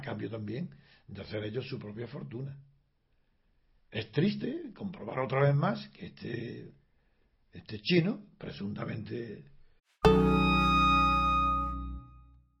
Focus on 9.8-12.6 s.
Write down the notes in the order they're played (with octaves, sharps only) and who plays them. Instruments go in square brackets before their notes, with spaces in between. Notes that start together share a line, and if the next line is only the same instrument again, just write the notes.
[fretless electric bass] B1 D#3 F#3 [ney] C#4 [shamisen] A4 [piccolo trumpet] D#6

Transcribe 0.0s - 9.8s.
cambio también de hacer ellos su propia fortuna. Es triste comprobar otra vez más que este, este chino, presuntamente